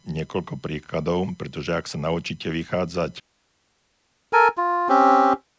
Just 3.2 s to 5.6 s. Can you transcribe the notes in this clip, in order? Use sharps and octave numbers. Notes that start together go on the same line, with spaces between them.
A4 A#4 G#5
F4
C4 C#4 G4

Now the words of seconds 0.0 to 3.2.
niekoľko príkladov, pretože ak sa naučíte vychádzať